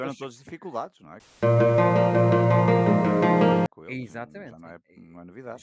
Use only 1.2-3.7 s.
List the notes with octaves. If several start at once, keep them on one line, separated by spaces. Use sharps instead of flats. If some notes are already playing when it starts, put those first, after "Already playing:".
A#2
A#2
F3
A#3
A#2
A#2
F3
A#3
G#2
G#2
F3
A#3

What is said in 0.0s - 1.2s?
tiveram todas as dificuldades, não é?